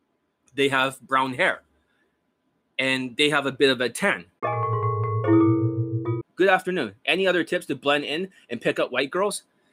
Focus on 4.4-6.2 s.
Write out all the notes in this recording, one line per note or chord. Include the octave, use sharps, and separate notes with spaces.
A#2 G4 A#4 D#5 G#5
A2
A2
G#2
A2
A2
A#2 E4 G#4 C5
B2
A#2
B2 F4